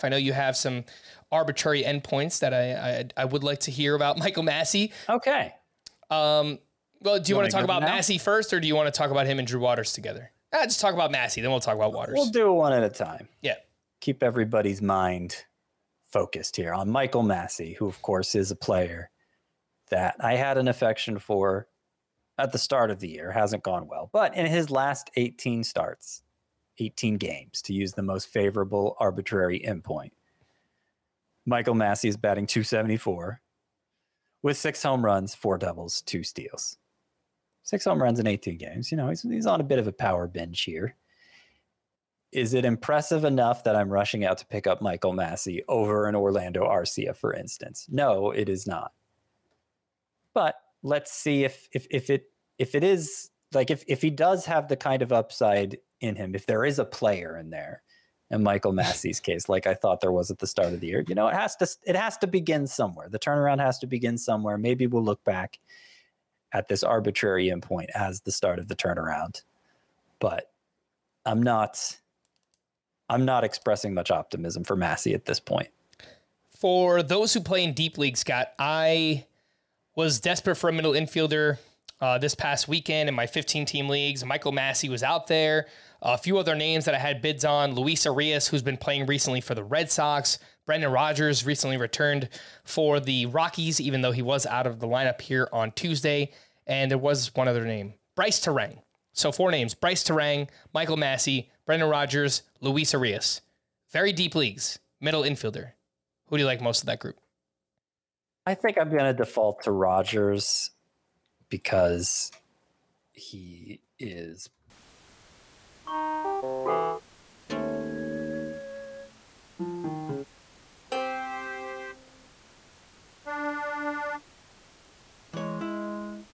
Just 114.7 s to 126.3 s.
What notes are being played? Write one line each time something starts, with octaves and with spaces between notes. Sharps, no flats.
D#4 C#6
G4
C3
E3 F#4 A4 F#5
D#2 A3 C4 C#4 C#5
F3
D#3
C#3
C4 G4 C5
D4
E3 G#3 C#5
E4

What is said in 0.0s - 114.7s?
I know you have some arbitrary endpoints that I, I, I would like to hear about Michael Massey. Okay. Um, Well, do you, want to talk about now? Massey first, or do you want to talk about him and Drew Waters together? Ah, just talk about Massey, then we'll talk about Waters. We'll do it one at a time. yeah. keep everybody's mind focused here on Michael Massey, who, of course, is a player that I had an affection for at the start of the year. Hasn't gone well, but in his last 18 starts, 18 games, to use the most favorable arbitrary endpoint, Michael Massey is batting 274 with six home runs, four doubles, two steals. Six home runs in 18 games. You know, he's, he's on a bit of a power binge here is it impressive enough that I'm rushing out to pick up Michael Massey over an Orlando Arcia, for instance? No, it is not. But let's see if if if it if it is like if if he does have the kind of upside in him, if there is a player in there, in Michael Massey's case, like I thought there was at the start of the year, you know, it has to it has to begin somewhere. The turnaround has to begin somewhere. Maybe we'll look back at this arbitrary endpoint as the start of the turnaround. But I'm not I'm not expressing much optimism for Massey at this point. For those who play in deep league, Scott, I was desperate for a middle infielder uh, this past weekend in my 15 team leagues. Michael Massey was out there. a few other names that I had bids on Luis Urías, who's been playing recently for the Red Sox. Brendan Rodgers recently returned for the Rockies, even though he was out of the lineup here on Tuesday. And there was one other name Brice Turang. So four names Brice Turang, Michael Massey, Brendan Rodgers, Luis Urías. Very deep leagues, middle infielder. Who do you like most of that group? I think I'm going to default to Rodgers because he is